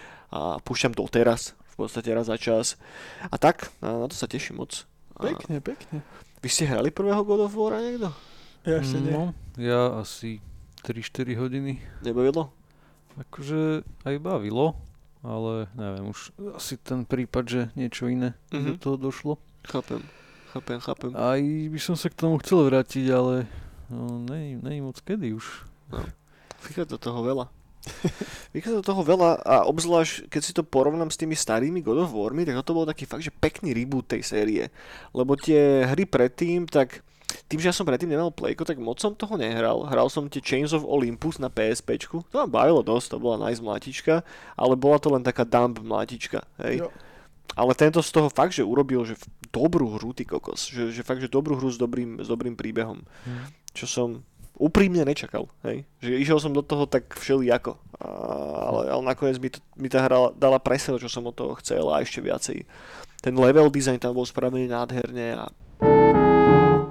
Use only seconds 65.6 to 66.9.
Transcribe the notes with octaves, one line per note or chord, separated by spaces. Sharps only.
C2 C3 E3 A3 D4 A4
C2 C3 E3 G#4
E2 D3 F3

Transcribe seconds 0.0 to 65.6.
a púšťam doteraz, v podstate raz za čas. A tak, na, na to sa teším moc. A Pekne, pekne. vy ste hrali prvého God of War niekto? Ja ešte nie. No, ja asi 3-4 hodiny. Nebavilo? Akože aj bavilo, ale neviem, už asi ten prípad, že niečo iné mm-hmm. do Mhm. toho došlo. Chápem, chápem, chápem. Aj by som sa k tomu chcel vrátiť, ale no, není, moc kedy už. Vychádza toho veľa. Vychádza toho veľa a obzvlášť, keď si to porovnám s tými starými God of Warmi, tak toto bol taký fakt, že pekný reboot tej série. Lebo tie hry predtým, tak tým, že ja som predtým nemal Playko, tak moc som toho nehral. Hral som tie Chains of Olympus na PSPčku. To ma bavilo dosť, to bola nice mlátička, ale bola to len taká dump mlátička. Hej. Jo. Ale tento z toho fakt, že urobil že dobrú hru, ty kokos. Že, že fakt, že dobrú hru s dobrým, s dobrým príbehom. Hm. Čo som úprimne nečakal. Hej? Že išiel som do toho tak všelijako. A, ale, ale nakoniec mi, to, mi tá hra dala presne to, čo som od toho chcel a ešte viacej. Ten level design tam bol spravený nádherne a